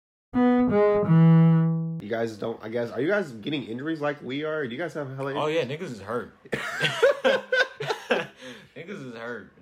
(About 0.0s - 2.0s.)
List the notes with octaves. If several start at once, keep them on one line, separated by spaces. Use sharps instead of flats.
B3
G#3
E3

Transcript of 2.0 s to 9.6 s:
you guys don't I guess are you guys getting injuries like we are? Do you guys have hella Oh yeah, niggas is hurt. niggas is hurt.